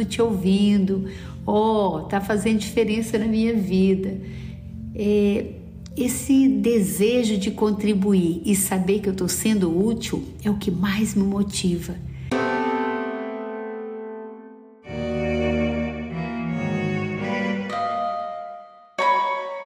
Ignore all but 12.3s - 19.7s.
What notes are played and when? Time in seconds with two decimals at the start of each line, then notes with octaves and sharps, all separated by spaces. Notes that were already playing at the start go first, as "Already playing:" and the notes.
12.31 A3 B3 C4 G4
14.86 D#2 D#3 A#3 F#4 D5
16.10 E3 A#3
16.49 G#2 D#3 F#4 C#5
17.17 G3 A#3 B4
17.70 D#5 F5
18.98 C#5 A#5 B5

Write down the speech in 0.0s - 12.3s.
te ouvindo. Oh, tá fazendo diferença na minha vida. É, esse desejo de contribuir e saber que eu estou sendo útil é o que mais me motiva.